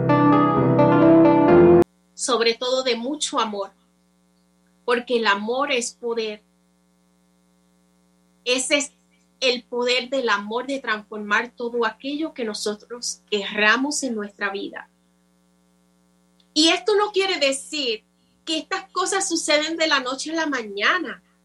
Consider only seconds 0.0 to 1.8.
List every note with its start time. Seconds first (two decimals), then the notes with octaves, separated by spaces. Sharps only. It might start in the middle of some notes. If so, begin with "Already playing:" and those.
Already playing: C2 C3 E3
0.09 D4
0.32 G#4
0.56 C2 C3 E3
0.79 D4
0.92 F4
1.02 E4
1.25 D4
1.48 F2 E3 A3 F4